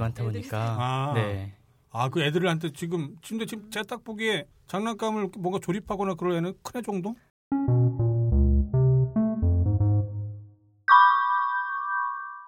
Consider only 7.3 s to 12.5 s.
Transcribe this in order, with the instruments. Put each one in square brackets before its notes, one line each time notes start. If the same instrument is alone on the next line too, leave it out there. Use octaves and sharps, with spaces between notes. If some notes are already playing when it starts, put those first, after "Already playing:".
[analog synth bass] C#4
B2
A#2
C#2
C3
A3
F2
G#2
G#2
[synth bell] B5 C#6 D6 G6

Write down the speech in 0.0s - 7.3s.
많다 보니까 아. 네. 아, 그 애들한테 지금, 근데 지금 제가 딱 보기에 장난감을 뭔가 조립하거나 그럴 애는 큰 애 정도?